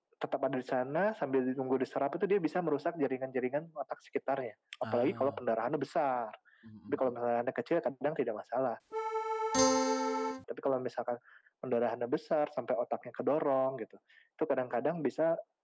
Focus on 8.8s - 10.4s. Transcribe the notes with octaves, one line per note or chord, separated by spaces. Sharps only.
A4
C4 C5